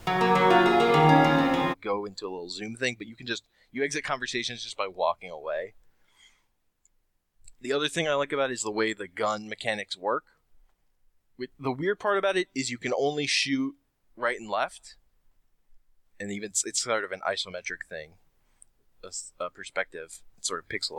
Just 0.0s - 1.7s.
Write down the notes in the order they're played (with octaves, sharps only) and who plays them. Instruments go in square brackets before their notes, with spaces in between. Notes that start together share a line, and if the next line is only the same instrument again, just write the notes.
[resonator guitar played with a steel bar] F#3
A#3
F#3
F4
G#4
A#3
D#3
C#4
F3
C4
F3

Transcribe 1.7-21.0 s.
go into a little Zoom thing, but you can just you exit conversations just by walking away. The other thing I like about it is the way the gun mechanics work. With, the weird part about it is you can only shoot right and left, and even it's, it's sort of an isometric thing, a perspective, it's sort of pixel